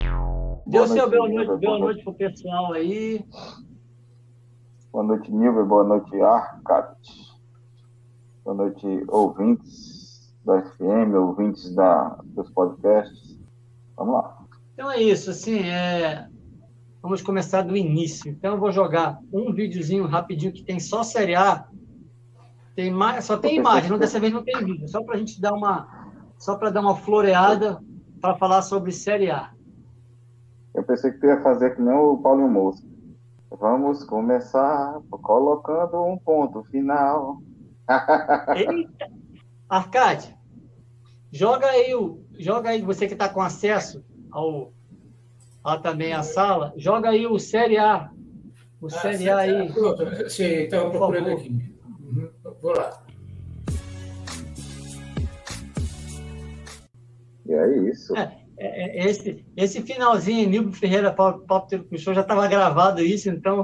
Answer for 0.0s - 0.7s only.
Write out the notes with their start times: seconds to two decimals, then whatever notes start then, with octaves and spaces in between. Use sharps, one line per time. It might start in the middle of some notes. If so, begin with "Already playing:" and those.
0.01 F1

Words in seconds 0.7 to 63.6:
Boa Deu seu boa noite, boa noite pro pessoal aí. Boa noite, Nilber. Boa noite, Arcat. Boa noite, ouvintes da FM, ouvintes da, dos podcasts. Vamos lá. Então é isso, assim, é... vamos começar do início. Então eu vou jogar um videozinho rapidinho que tem só Série A. Tem mais, só tem imagem, não, dessa vez não tem vídeo, só para a gente dar uma, só para dar uma floreada para falar sobre Série A. Eu pensei que tu ia fazer que nem o Paulinho Moço. Vamos começar colocando um ponto final. Eita! Arcade, joga aí, o, joga aí, você que está com acesso ao, a também a sala, joga aí o Série A. O ah, Série A aí. Sim, estava procurando aqui. Uhum, vou lá. E é isso. É, esse, esse finalzinho, Nilbo Ferreira, Paulo, Paulo Show, já estava gravado isso, então eu